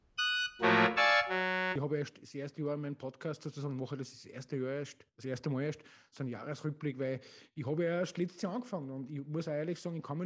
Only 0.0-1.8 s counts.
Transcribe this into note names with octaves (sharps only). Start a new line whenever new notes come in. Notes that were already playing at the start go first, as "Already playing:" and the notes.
D#6 F#6
A2 F3 F#3 A3 A#3
D5 F5 G#5 A5 C#6 E6
F#3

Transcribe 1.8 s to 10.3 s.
Ich habe erst das erste Jahr meinen Podcast sozusagen mache das, das erste Jahr erst, das erste Mal erst, so ein Jahresrückblick, weil ich habe ja erst letztes Jahr angefangen und ich muss ehrlich sagen, ich kann mich